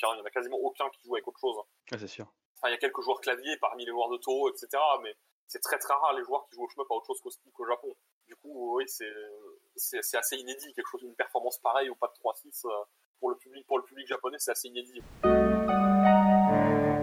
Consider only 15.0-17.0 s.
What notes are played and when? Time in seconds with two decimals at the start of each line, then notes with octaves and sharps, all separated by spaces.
15.23 C2 A3 F#4 D#5
15.68 G3 D5 F#5 D#6
16.03 D#5 F#5 A#5
16.47 A2 D3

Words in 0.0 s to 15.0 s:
Hein. Il y en a quasiment aucun qui joue avec autre chose. Ah, c'est sûr. Enfin, il y a quelques joueurs clavier parmi les joueurs de Toho, etc. Mais c'est très très rare les joueurs qui jouent au shmup à autre chose qu'au stick au Japon. Du coup, oui, c'est c'est assez inédit quelque chose, une performance pareille au pas de 3-6 euh, pour le public pour le public japonais, c'est assez inédit.